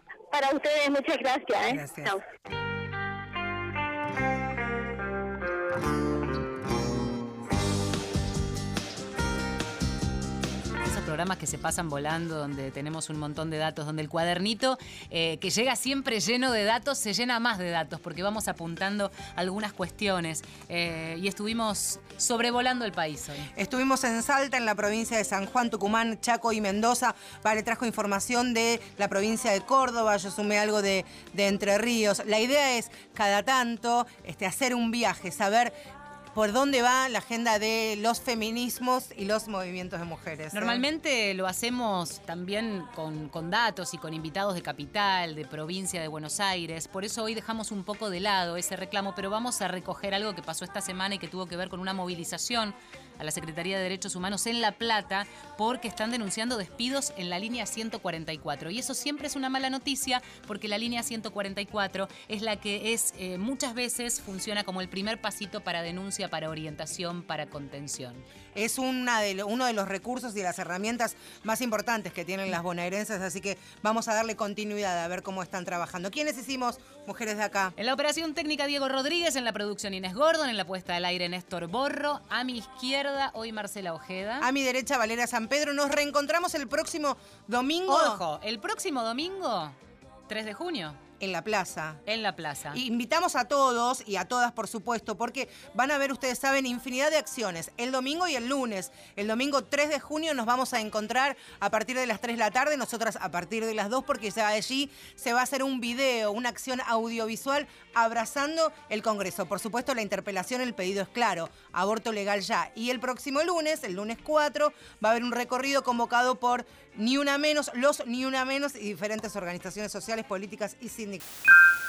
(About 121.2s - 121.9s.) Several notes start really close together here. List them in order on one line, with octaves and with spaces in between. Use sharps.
D#7 G6 F6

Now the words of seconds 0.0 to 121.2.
Para ustedes, muchas gracias. ¿eh? Gracias. Programas que se pasan volando, donde tenemos un montón de datos, donde el cuadernito eh, que llega siempre lleno de datos, se llena más de datos, porque vamos apuntando algunas cuestiones. Eh, y estuvimos sobrevolando el país hoy. Estuvimos en Salta, en la provincia de San Juan, Tucumán, Chaco y Mendoza. Vale, trajo información de la provincia de Córdoba, yo sumé algo de, de Entre Ríos. La idea es cada tanto este, hacer un viaje, saber por dónde va la agenda de los feminismos y los movimientos de mujeres. Normalmente lo hacemos también con, con, datos y con invitados de capital, de provincia de Buenos Aires. Por eso hoy dejamos un poco de lado ese reclamo, pero vamos a recoger algo que pasó esta semana y que tuvo que ver con una movilización a la Secretaría de Derechos Humanos en La Plata porque están denunciando despidos en la línea 144. Y eso siempre es una mala noticia porque la línea 144 es la que es eh, muchas veces funciona como el primer pasito para denuncia, para orientación, para contención. Es una de uno de los recursos y las herramientas más importantes que tienen las bonaerenses, así que vamos a darle continuidad a ver cómo están trabajando. ¿Quiénes hicimos mujeres de acá? En la operación técnica Diego Rodríguez, en la producción Inés Gordon, en la puesta al aire Néstor Borro, a mi izquierda hoy Marcela Ojeda. A mi derecha Valeria San Pedro. Nos reencontramos el próximo domingo. Ojo, el próximo domingo, 3 de junio. En la plaza. En la plaza. invitamos a todos y a todas, por supuesto, porque van a ver, ustedes saben, infinidad de acciones. El domingo y el lunes. El domingo 3 de junio nos vamos a encontrar a partir de las 3 de la tarde, nosotras a partir de las 2, porque ya allí se va a hacer un video, una acción audiovisual abrazando el Congreso. Por supuesto, la interpelación, el pedido es claro, aborto legal ya. Y el próximo lunes, el lunes 4, va a haber un recorrido convocado por Ni Una Menos, los Ni Una Menos y diferentes organizaciones sociales, políticas y